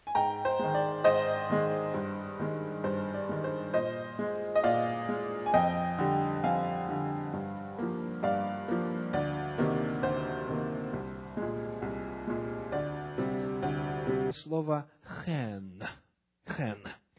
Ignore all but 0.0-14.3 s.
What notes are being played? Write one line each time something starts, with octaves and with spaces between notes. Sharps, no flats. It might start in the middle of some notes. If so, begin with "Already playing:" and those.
G#5
G#2 G5 A#5
C5
D#3 G#3
D5
G#2 C5 D#5
D#3 G#3
G2
D#3 G#3
G2 C5
D5
D#3 G#3
C5
A#2 C5 D#5
G#3
D#5
A#2 D5 F5
G#3
G#5
F2 D#5 G5
D3 G3
F2 F5 G#5
D3 G3
G2
F3 A#3
G2 D5 F5
F3 A#3
D2 D5
C3 D#3 A#3
D2 C5
C3 D#3 A#3
C2
A#2 G#3
C2
A#2 G#3
D2 D5
C3 G3
D2
C3 G3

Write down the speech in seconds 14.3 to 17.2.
слово «хэн». «Хэн».